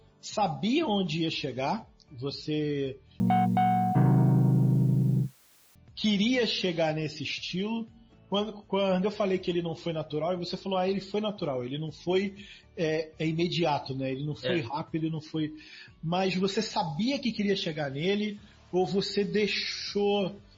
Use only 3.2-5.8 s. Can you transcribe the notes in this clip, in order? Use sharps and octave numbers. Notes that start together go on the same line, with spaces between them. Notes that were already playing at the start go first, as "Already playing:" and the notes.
Already playing: A#2 F#3 A#3
F#5
F#5
C2 C3 D#3 F#3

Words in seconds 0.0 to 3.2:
sabia onde ia chegar, você